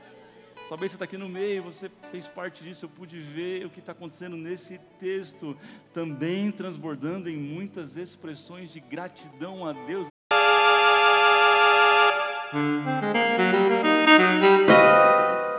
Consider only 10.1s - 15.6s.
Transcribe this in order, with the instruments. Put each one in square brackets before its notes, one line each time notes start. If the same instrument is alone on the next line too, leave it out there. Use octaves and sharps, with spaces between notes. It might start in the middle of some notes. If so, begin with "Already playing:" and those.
[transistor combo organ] G#4 D5 F5 A5
[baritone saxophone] D3
C4
G#3
A#3
F#3
G3
A#3
D#4
D#4
F#3
G3
[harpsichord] C4 F#4 F5 [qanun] B4 D#5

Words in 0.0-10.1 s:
Talvez você está aqui no meio, você fez parte disso, eu pude ver o que está acontecendo nesse texto, também transbordando em muitas expressões de gratidão a Deus.